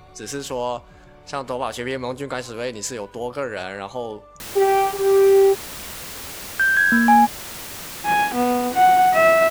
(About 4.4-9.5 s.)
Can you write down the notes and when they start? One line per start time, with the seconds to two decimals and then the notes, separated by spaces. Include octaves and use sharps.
4.55 G4
4.94 G4
6.60 G6
6.77 G#6
6.92 A#3
7.08 G#5
8.05 G#5
8.34 B3
8.74 F#5
9.14 E5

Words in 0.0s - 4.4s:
只是说。像夺宝奇兵盟军敢死队，你是有多个人，然后